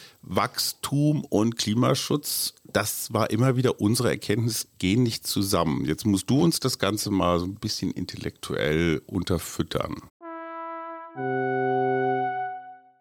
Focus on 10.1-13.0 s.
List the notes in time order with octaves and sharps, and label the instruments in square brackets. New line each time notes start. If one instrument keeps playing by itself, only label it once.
[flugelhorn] E4
[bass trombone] C3 [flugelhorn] F#5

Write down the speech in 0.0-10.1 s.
Wachstum und Klimaschutz, das war immer wieder unsere Erkenntnis, gehen nicht zusammen. Jetzt musst du uns das Ganze mal so ein bisschen intellektuell unterfüttern